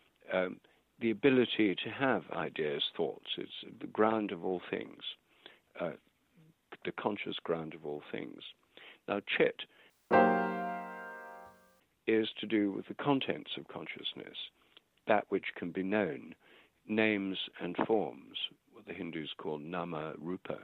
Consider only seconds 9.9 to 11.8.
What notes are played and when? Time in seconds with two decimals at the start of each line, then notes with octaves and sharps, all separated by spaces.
10.11 F#3 A#3 D#4 G4 C5 F5